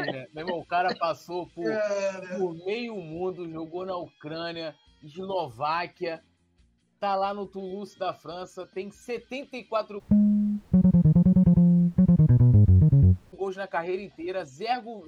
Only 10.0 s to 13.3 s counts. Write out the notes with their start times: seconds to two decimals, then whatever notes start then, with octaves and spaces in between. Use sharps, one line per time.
10.11 G#3
10.73 F#3
10.84 F#3
10.94 F3
11.05 D#3
11.15 F3
11.25 F#3
11.36 F#3
11.46 F3
11.57 F3
11.98 F#3
12.08 F3
12.19 D#3
12.29 B2
12.40 B2
12.54 G#2
12.68 F#2
12.81 D#3
12.92 C#3
13.02 F#2